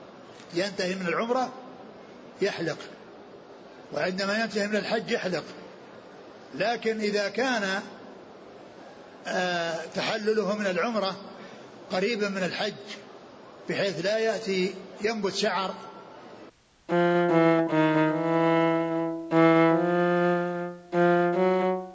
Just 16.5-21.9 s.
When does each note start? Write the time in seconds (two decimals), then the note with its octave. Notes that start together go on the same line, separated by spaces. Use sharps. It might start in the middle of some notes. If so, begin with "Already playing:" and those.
16.90 F3
17.31 E3
17.71 D#3
18.12 E3
19.32 E3
19.74 F3
20.94 F3
21.35 F#3